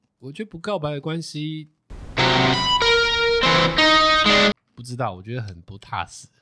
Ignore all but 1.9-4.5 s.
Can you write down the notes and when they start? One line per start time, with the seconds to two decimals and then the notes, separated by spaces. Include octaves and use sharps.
2.18 C3 F#3
2.54 B5
2.82 A#4
3.43 E3 C4
3.78 D#4
4.26 G#3 D4